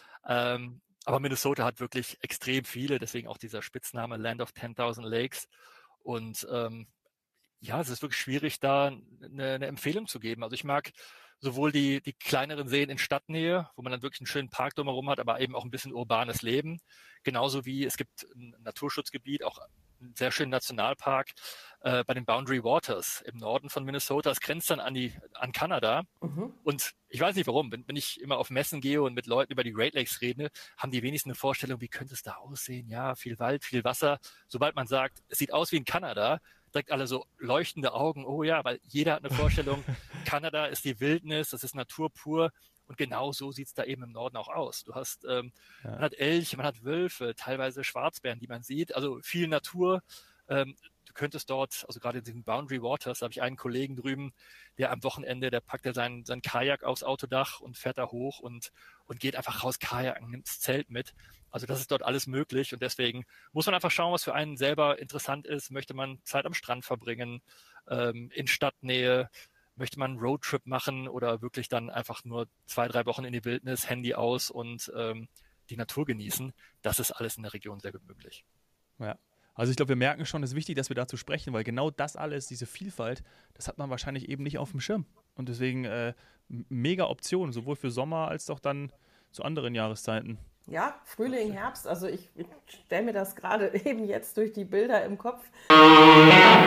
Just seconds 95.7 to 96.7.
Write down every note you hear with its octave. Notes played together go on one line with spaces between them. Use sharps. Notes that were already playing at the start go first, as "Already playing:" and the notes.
Already playing: D#3
F#3
A3